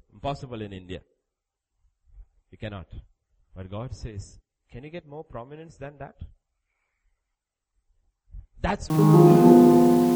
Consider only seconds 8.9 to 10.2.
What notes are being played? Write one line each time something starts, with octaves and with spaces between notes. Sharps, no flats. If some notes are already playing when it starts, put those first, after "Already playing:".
Already playing: D#3
G#3
F3
B3
F3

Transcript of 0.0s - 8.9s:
Impossible in India. You cannot. But God says, can you get more prominence than that? That's